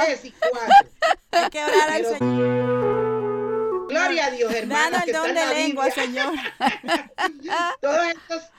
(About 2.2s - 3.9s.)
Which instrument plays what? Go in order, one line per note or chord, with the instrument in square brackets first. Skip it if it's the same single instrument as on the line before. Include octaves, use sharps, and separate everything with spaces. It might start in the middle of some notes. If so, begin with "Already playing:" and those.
Already playing: [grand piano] B2 B3
[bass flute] B4
B4
G#4
A4
G#4
A4
F#4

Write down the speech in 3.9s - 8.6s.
gloria a Dios, hermano. el don de lengua, Señor. Todos estos